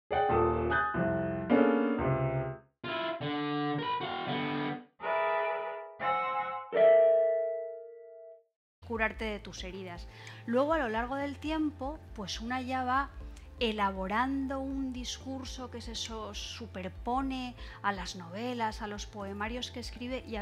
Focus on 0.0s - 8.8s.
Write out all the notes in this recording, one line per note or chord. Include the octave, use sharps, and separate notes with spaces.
G#4 D5 F#5 G5
D#1 A#2 A4 A5 D#6
G#5 D#6 F#6 G6 A6
C2 F2
A#3 B3 C#4 D4 G#4 A4
C#2 C3
E4 F4
D3
A#4 B5
F#4 F5
D3 B3
G#4 A#4 B4 D5 E5
C5 F#5 G#5 C6 E6 A#6
A4 A#4 C5 D5 E5